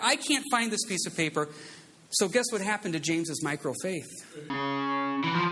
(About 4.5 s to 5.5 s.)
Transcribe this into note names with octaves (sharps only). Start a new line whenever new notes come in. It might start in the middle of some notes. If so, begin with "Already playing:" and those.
Already playing: C#3
E3
F3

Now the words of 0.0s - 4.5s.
I can't find this piece of paper. So guess what happened to James's micro faith?